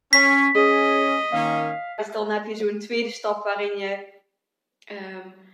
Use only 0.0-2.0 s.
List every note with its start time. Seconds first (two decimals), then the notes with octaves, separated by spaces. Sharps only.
0.13 C#4 C#6 B6
0.55 C#4 G#4 D#5
1.32 D#3 A#3 C#4 F5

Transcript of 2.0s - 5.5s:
Dus dan heb je zo'n tweede stap waarin je ehm,